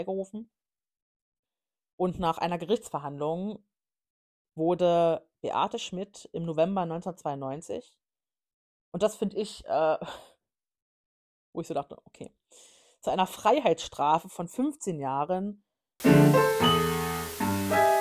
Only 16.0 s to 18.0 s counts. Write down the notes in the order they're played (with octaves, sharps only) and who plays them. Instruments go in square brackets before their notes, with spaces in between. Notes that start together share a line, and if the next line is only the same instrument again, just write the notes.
[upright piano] D3 F3 G#3 A3 C4 D4
A4 C5
E2 A4 D#6 F#7
G2
G4 D#5 E5 G#5